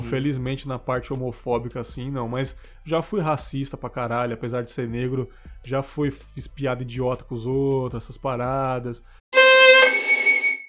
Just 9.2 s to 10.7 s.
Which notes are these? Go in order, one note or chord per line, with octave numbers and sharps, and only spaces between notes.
C5
C#7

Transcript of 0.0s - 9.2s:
felizmente, na parte homofóbica, assim, não. Mas já fui racista pra caralho, apesar de ser negro. Já fui espiado idiota com os outros, essas paradas.